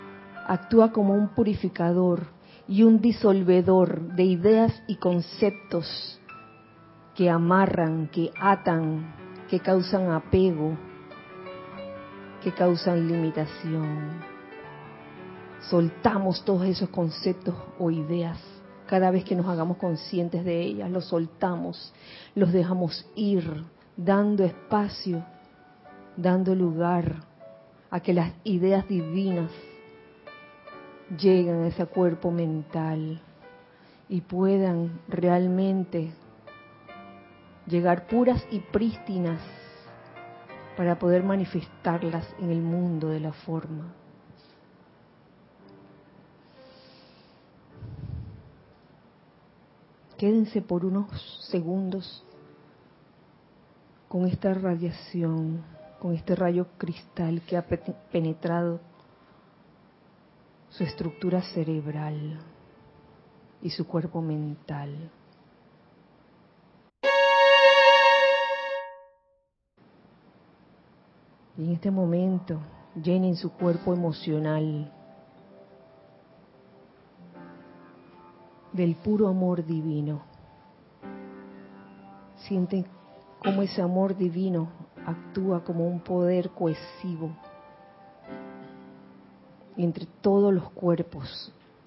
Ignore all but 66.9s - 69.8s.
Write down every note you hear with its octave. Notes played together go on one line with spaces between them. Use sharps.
C#5 A#5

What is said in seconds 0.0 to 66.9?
actúa como un purificador y un disolvedor de ideas y conceptos que amarran, que atan, que causan apego, que causan limitación. Soltamos todos esos conceptos o ideas cada vez que nos hagamos conscientes de ellas, los soltamos, los dejamos ir, dando espacio, dando lugar a que las ideas divinas lleguen a ese cuerpo mental y puedan realmente llegar puras y prístinas para poder manifestarlas en el mundo de la forma. Quédense por unos segundos con esta radiación, con este rayo cristal que ha penetrado su estructura cerebral y su cuerpo mental.